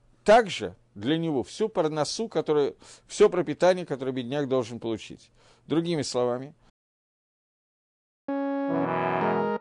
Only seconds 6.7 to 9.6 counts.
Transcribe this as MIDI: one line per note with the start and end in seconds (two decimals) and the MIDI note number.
8.28 8.85 61
8.70 9.46 42
8.70 9.46 47
8.70 9.46 52
9.21 9.56 56
9.21 9.56 70